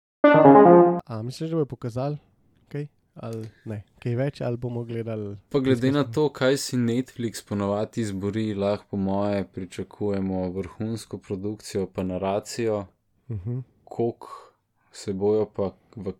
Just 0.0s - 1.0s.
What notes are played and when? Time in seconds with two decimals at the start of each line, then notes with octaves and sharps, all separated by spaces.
0.24 D4
0.34 D#3
0.45 C#3
0.55 G#3
0.65 F3